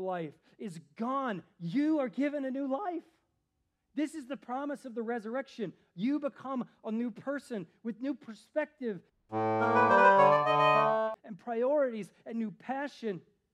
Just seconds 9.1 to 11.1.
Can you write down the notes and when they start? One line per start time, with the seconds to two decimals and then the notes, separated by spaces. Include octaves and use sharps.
9.32 A2
9.60 A#3 A#4
9.75 B4
9.89 G3 C5
9.97 B4
10.03 C5
10.18 D3 C#5
10.31 D5
10.45 D3 D#5
10.59 D#5
10.74 A3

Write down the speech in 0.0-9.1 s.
life is gone. You are given a new life. This is the promise of the resurrection. You become a new person with new perspective